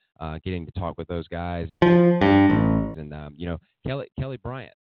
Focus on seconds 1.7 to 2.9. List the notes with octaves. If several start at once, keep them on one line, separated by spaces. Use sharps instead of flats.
F3
G2
A1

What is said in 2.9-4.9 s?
And um, you know, Kelly Kelly Bryant,